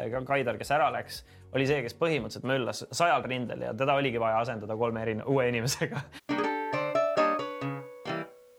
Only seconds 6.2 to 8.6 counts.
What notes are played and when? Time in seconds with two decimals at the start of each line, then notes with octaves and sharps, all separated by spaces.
6.29 G3 A#3 D4
6.38 G#4
6.44 G4 A4
6.73 D3 C5 D5
6.95 D5 E5
7.17 G3 A#3 D4 C#5 D#5
7.39 B4 C#5
7.61 C#3
8.05 E3 G3 A#3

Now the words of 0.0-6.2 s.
ka Kaidar, kes ära läks, oli see, kes põhimõtteliselt möllas sajal rindel ja teda oligi vaja asendada kolme eri uue inimesega.